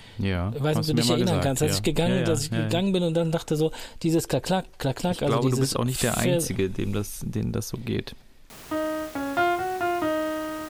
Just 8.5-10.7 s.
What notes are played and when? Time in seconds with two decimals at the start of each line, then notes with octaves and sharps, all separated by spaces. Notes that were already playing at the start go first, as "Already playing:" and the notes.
8.71 D#4
9.15 C#4
9.37 F4
9.59 F#4
9.81 F4
10.02 D#4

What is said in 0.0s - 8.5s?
Ja. Ich weiß nicht, ob du dich erinnern gesagt, kannst, als ja. ich gegangen, ja, ja, dass ich gegangen bin und dann dachte so, dieses klack, klack, klack, klack. Ich also glaube, du bist auch nicht der Einzige, dem das, dem das so geht.